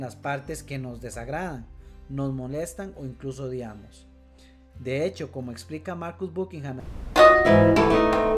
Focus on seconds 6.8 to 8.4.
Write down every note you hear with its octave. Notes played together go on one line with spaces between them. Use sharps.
F4 F#4 D#5
G#2 E3 E5
D2 E3 E4 A4
A3 B3 D#4
C4